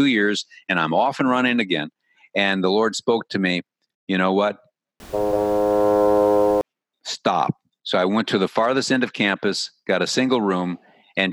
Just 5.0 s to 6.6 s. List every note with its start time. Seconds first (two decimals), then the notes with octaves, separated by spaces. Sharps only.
5.13 G#2
5.32 G#2